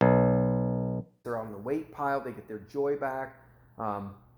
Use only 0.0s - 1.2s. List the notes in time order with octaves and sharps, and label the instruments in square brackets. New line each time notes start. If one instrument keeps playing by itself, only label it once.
[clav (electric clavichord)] B1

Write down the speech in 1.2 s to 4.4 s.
They're on the weight pile, they get their joy back. Um,